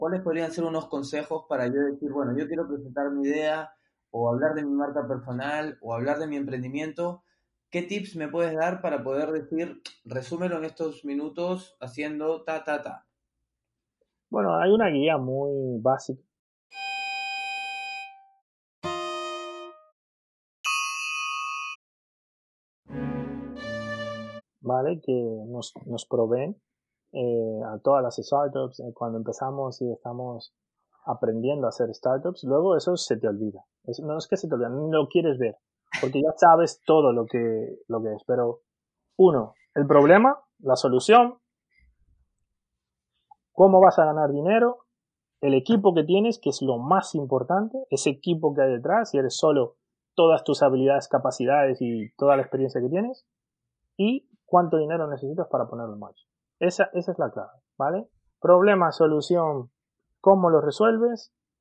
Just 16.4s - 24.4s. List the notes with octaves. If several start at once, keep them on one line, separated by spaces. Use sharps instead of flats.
G5 D#7
F4 D#5 A#5
C#6 D#6 D#7 E7 F#7
D2 C#3 B3
A2 D5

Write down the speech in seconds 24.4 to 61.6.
¿vale? Que nos, nos proveen eh, a todas las startups eh, cuando empezamos y estamos aprendiendo a hacer startups. Luego eso se te olvida. no es que se te olvide, no lo quieres ver, porque ya sabes todo lo que, lo que es. Pero, uno, el problema, la solución, cómo vas a ganar dinero el equipo que tienes, que es lo más importante, ese equipo que hay detrás, si eres solo todas tus habilidades, capacidades y toda la experiencia que tienes, y cuánto dinero necesitas para ponerlo en marcha. Esa, esa es la clave, ¿vale? Problema, solución, cómo lo resuelves,